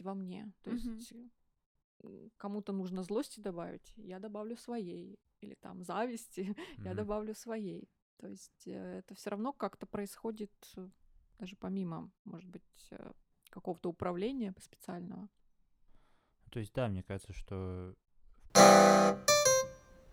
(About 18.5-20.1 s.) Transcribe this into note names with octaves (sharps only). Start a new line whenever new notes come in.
G2 E3 G3 B3 C5
D5
C5